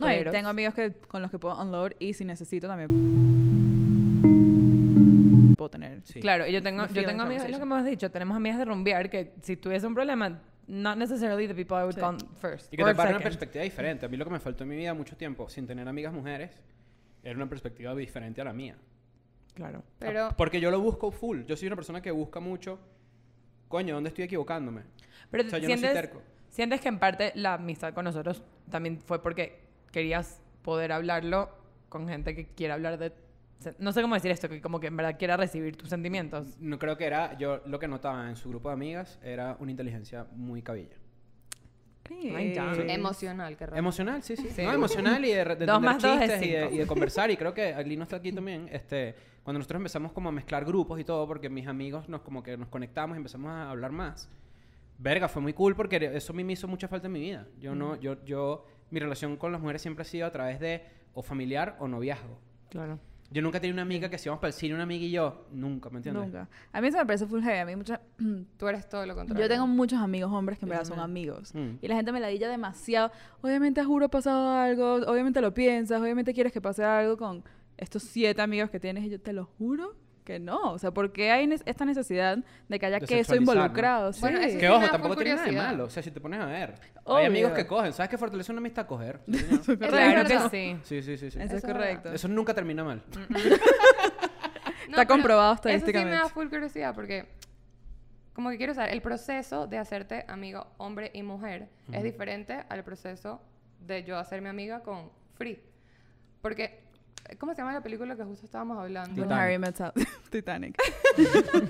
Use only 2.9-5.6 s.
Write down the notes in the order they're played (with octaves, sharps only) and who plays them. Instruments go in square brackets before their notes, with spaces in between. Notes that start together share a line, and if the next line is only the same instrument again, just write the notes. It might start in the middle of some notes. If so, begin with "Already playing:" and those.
Already playing: [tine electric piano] B2 E4
B2
G#3
G#3
G#3 D#4
B2
G#3 D4
B2